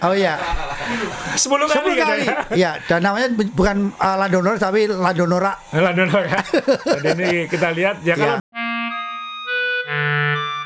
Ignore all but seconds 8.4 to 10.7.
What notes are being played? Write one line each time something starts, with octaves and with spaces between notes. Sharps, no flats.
A#3
D#6
B4
D3
D6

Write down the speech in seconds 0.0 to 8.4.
Oh iya. 10 kali, 10 kali. katanya. Ya, dan namanya bu- bukan uh, Landonor tapi Landonora. London ya. Jadi ini kita lihat ya kalau Iya.